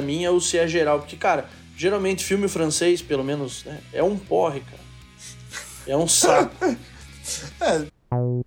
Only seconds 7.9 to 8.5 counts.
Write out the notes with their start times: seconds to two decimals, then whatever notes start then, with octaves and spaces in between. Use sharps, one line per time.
8.12 B2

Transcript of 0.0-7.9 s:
uhum. minha ou se é geral. Porque, cara, geralmente filme francês, pelo menos, né, é um porre, cara. É um saco. é,